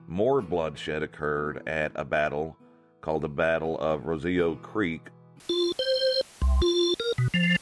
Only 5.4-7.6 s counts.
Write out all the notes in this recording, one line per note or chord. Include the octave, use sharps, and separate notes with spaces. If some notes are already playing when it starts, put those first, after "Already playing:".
F4
C5
C2
F4
A#4
B2
F3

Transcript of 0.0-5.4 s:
More bloodshed occurred at a battle called the Battle of Rosillo Creek,